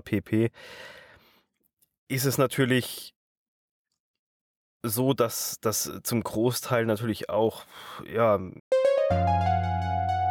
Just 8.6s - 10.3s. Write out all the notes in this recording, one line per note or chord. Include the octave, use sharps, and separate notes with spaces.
C5
C#5
D#5
F#2 F3 F5
G#5
F5
F#5
F#5
F#5
F#5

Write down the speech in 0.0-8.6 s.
pp, ist es natürlich so, dass das zum Großteil natürlich auch, ja,